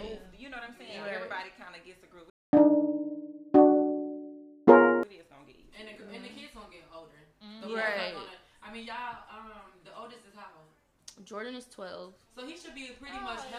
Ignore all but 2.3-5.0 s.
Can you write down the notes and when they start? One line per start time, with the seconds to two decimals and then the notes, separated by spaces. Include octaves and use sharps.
2.53 D4 D#4
3.54 D4 F#4
4.67 B3 F4 G#4 A#4 C#5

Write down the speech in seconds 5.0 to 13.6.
It is gonna get easy. And the, and the kids gonna get older. Mhm. The boys Right. are Gonna, I mean, y'all. Um, the oldest is how old? Jordan is 12. So he should be pretty Oh, much yeah.